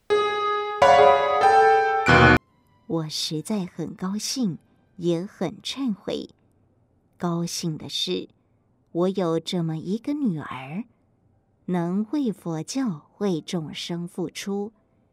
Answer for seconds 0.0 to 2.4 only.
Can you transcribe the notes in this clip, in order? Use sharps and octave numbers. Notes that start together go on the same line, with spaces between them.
G#4
C#5 D5 F5 F#5 B5
G#4
A4 G5
D#2 B2 F#6 D7